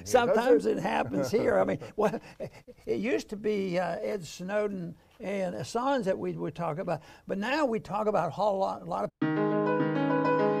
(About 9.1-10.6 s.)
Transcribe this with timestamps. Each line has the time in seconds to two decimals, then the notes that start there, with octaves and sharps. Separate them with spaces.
9.22 D#3
9.36 G#3
9.51 G#3
9.66 B4
9.80 D#3
9.95 C#4
10.10 B4
10.25 B4
10.39 G#3